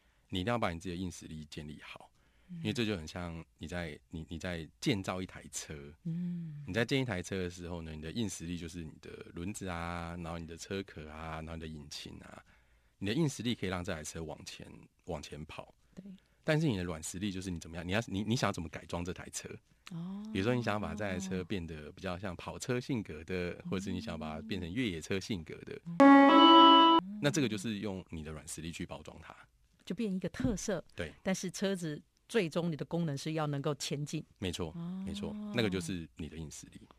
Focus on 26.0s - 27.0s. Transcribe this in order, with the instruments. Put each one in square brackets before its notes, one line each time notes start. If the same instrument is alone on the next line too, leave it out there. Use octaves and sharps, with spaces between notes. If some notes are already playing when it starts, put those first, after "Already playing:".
Already playing: [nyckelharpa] C#4
E4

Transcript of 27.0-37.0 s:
那这个就是用你的软实力去包装它。就变一个特色，对，但是车子最终你的功能是要能够前进。没错，没错，那个就是你的硬实力。